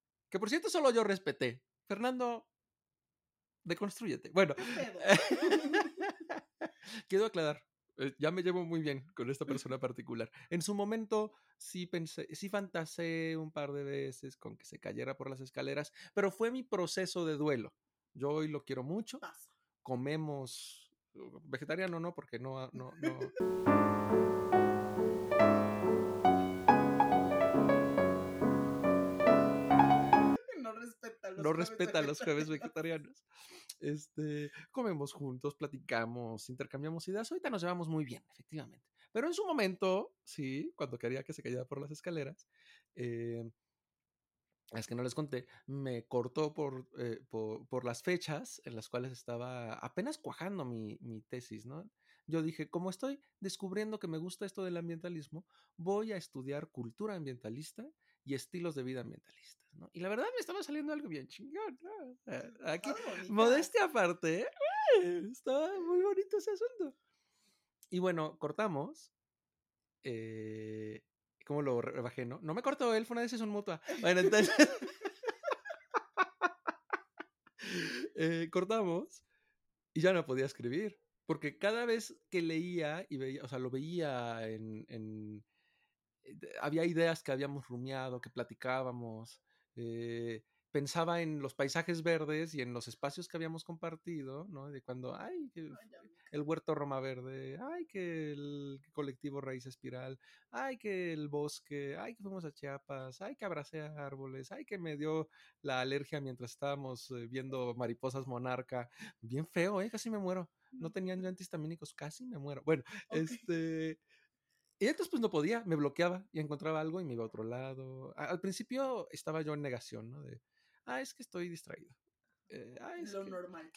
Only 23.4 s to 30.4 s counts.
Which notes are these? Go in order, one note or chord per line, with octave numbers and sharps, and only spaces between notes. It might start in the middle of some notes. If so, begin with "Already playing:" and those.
Already playing: F#3 A3
G#2 D4
F#3 A3
G#2 F#4
F#3 A3
D5
G#2 E5
F#3 A3
F#2 F#5
C#3 G#3 B3 G#5
G#5
F#2 F#5
D5
E5
C#3 G#3 B3
C#5
F#2 C#5
C#3 G#3 B3
F#2 D5
D5
C#3 G#3 B3 E5
C#2 F#5
G#5
F#5
C#3 G#3 G#5